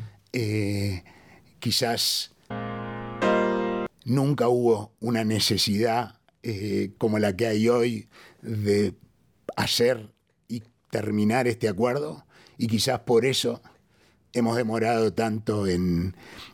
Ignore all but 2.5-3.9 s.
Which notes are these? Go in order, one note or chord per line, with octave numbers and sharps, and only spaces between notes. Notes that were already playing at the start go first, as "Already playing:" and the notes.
Already playing: A#2 G#3 C4
G3 A#3 F4 C5 D#5